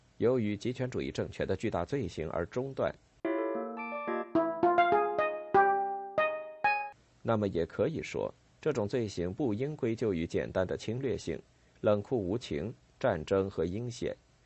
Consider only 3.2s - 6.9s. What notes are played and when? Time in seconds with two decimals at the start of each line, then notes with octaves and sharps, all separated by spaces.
3.25 E4 F4 G4 C#5 E5
3.38 A4
3.55 A#3
3.77 A5 D6 D7
3.92 D5 D6
4.07 A#3 F4 G4 D#5 A5 G#6
4.35 E4
4.63 F4
4.78 F5
4.92 G#4
5.19 D#5
5.55 G4
6.18 D#5
6.64 G#5